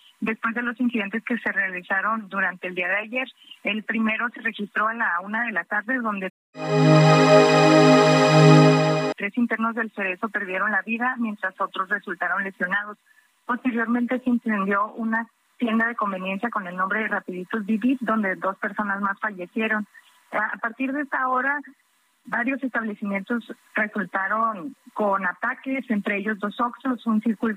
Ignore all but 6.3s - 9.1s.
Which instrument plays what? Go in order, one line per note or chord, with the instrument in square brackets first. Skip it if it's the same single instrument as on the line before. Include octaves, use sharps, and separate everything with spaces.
[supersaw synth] D#3 C4 G#4 D#5 B6 D#7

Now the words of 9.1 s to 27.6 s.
tres internos del Cerezo perdieron la vida, mientras otros resultaron lesionados. Posteriormente se incendió una tienda de conveniencia con el nombre de Rapiditos Vivid, donde dos personas más fallecieron. A partir de esta hora, varios establecimientos resultaron con ataques, entre ellos dos Oxos, un Circle